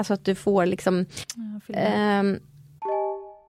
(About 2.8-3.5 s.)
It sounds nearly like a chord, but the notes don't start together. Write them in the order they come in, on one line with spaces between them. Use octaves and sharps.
A5 G4 D#5 G#5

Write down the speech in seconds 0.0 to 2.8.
alltså att du får liksom ja,